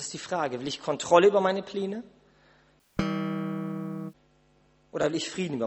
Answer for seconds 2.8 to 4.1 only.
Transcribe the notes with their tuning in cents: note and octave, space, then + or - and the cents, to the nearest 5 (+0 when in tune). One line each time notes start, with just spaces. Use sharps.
D#3 +45 G3 -10